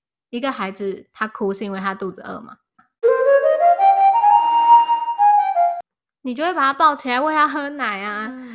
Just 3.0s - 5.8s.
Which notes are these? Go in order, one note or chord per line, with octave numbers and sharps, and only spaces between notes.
A#4
C5
C#5
D#5
F5
G5
G5
A#5
G#5
A#5
G#5
G5
F5